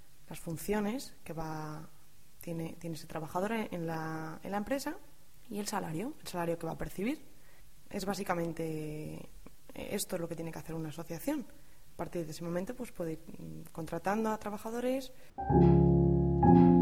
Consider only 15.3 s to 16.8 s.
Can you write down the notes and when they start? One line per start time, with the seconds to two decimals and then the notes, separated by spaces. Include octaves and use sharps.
15.38 G5
15.49 C#2 C#3 F3 G#5
16.43 A#1 A#2 F3 C4 G#5